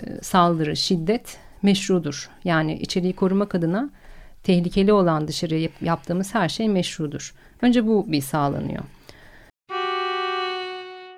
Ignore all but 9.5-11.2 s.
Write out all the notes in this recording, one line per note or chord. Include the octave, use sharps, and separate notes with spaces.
F#4 G4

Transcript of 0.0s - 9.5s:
saldırı, şiddet meşrudur. Yani içeriği korumak adına tehlikeli olan dışarıya yaptığımız her şey meşrudur. Önce bu bir sağlanıyor.